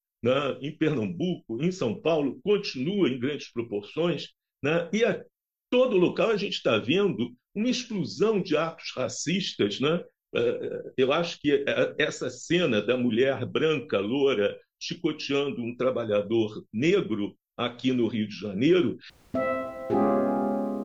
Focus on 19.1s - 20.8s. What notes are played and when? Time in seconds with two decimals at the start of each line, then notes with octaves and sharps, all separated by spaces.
19.34 C4 E5
19.90 G#3 B3 C#4 F4 G4 G#4